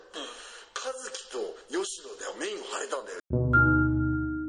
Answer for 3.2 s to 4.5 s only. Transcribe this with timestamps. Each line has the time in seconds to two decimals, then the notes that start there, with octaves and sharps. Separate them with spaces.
3.30 D2 B2
3.53 D#4 F6